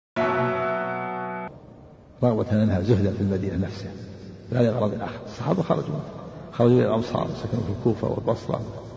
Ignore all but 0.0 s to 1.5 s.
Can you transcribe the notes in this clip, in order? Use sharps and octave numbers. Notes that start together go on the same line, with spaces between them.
B2 F#3 E5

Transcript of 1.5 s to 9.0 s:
رغبة عنها زهدا في المدينة نفسها. لا لغرض آخر. الصحابة خرجوا خرجوا إلى الأمصار سكنوا في الكوفة والبصرة